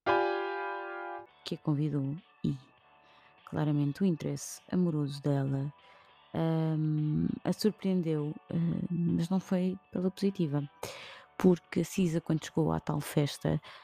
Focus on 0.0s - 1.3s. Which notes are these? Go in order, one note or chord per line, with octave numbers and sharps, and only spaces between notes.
F4 G4 D5 G#5 B5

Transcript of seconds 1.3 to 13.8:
que a convidou e claramente o interesse amoroso dela um, a surpreendeu, uh, mas não foi pela positiva, porque a Cisa, quando chegou à tal festa,